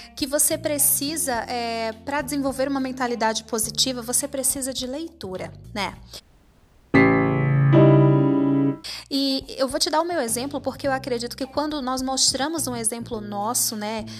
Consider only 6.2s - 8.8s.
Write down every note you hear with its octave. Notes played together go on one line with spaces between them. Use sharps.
A1 C#3 B6 C7
G3 D#4 E4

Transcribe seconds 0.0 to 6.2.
que você precisa, é, para desenvolver uma mentalidade positiva, você precisa de leitura, né?